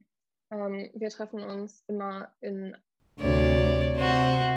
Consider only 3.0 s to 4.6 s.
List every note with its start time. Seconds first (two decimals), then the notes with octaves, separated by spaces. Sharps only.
3.20 D2 C3 C#5 D5
3.97 C3 F#4 C5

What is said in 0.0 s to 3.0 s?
Ähm, wir treffen uns immer in